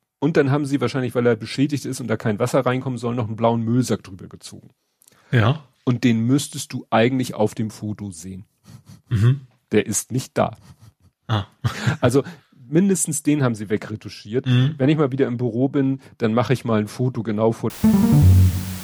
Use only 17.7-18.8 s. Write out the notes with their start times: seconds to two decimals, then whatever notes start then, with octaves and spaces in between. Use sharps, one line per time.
17.84 A3
17.93 G3
18.03 A#3
18.12 D3
18.22 F#2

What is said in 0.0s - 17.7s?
Und dann haben sie wahrscheinlich, weil er beschädigt ist und da kein Wasser reinkommen soll, noch einen blauen Müllsack drüber gezogen. Ja. Und den müsstest du eigentlich auf dem Foto sehen. Mhm. Der ist nicht da. Ah. also mindestens den haben sie wegretuschiert. Mhm. Wenn ich mal wieder im Büro bin, dann mache ich mal ein Foto genau vor